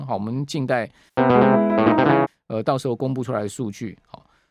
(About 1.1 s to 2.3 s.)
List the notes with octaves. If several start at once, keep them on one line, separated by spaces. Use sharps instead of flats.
C3 B3
B2
G#3
C3
E4
E4
A2
A#2 D#4
C3
D3 E3
C#3